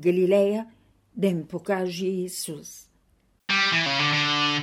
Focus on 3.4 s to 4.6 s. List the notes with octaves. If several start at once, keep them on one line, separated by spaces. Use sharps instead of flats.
G3
E3
C#3
D3
D3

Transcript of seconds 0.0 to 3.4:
Галилея да им покаже Исус.